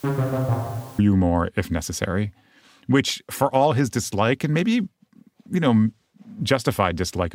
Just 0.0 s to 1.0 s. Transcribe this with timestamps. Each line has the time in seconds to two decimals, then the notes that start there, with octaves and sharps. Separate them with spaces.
0.04 C#3
0.18 C3
0.32 C3
0.48 A#2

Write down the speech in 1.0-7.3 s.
you more if necessary. Which, for all his dislike and maybe you know justified dislike